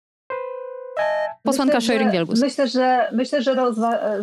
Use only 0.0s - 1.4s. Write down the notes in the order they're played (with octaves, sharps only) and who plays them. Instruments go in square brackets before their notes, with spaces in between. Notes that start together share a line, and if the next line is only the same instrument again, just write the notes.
[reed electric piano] B4 C5
[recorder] D#5 [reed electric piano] E5 G#5 A5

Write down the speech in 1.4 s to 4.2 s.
posłanka Schering-Wielgus. Myślę, że, myślę że, rozwa-